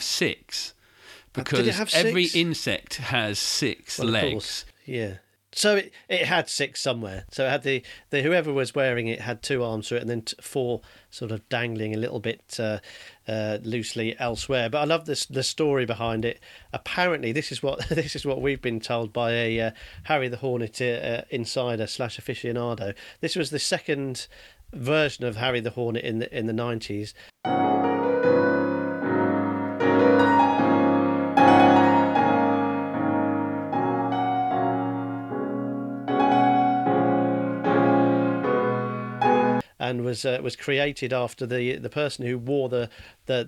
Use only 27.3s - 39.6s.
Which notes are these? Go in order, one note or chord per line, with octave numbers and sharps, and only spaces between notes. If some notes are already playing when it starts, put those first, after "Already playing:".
G#2 F3 A#3 C#4 F#5
G#4
A#4
B4
G#2 F3 A#3 C#4 B4
G#2 F#3 A#3 C#4
G#2 F#3 A#3 C#4 A#4
B4
A#5
G#5
G#2 F3 A#3 C#4
G#2 F3 A#3 C#4 G#5
F#5
G#5
A#5
G#2 D#3 A#3 C#4 G#5
G#2 D#3 A#3 C#4
A#2 F#3 A#3 C#4 G#5
F#5
A#2 F#3 A#3 C#4 F5
B2 G#3 C#4
B2 G#3 C#4 F#5
G#5
F#5
A#2 F3 G#3 C#4
A#2 F3 G#3 C#4
B2 G#3 B3
B2 G#3 B3 G#5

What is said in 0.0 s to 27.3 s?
six, Uh, because have every insect has six Well, of legs. course, Yeah. So it, it had six somewhere. So it had the, the whoever was wearing it had two arms to it, and then t- four sort of dangling a little bit uh, uh, loosely elsewhere. But I love this the story behind it. Apparently, this is what this is what we've been told by a uh, Harry the Hornet uh, insider slash aficionado. This was the second version of Harry the Hornet in the in the nineties,